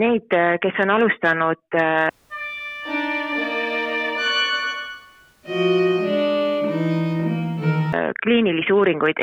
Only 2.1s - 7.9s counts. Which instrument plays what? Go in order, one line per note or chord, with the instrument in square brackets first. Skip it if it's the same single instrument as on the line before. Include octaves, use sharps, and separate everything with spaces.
[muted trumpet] D5
[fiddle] D4 D#4
A#3 D#4
C#6 F#6
[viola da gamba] F3 F#4 D#5
G#3 D4
E3 D#4
A#3
D#3 A4 A#4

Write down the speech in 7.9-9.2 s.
kliinilisi uuringuid,